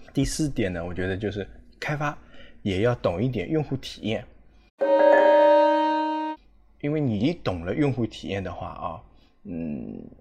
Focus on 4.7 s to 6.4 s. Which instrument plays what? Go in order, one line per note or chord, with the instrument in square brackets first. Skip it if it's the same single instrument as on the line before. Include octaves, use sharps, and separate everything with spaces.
[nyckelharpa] D#4 [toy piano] C#5
[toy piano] D5
D#5
D5